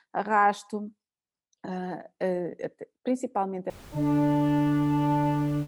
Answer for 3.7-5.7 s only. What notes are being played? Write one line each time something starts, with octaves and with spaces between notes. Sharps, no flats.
D3 D4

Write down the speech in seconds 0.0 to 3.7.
arrasto, principalmente